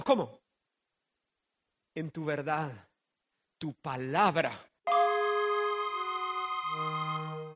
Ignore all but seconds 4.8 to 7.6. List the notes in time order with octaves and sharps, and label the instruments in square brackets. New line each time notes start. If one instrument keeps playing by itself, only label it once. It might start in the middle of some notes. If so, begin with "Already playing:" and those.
[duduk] G#4 [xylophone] F5 D6 [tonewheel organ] C6 D#6
[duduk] F#4
D#3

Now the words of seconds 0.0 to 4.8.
¿Cómo? En tu verdad. Tu palabra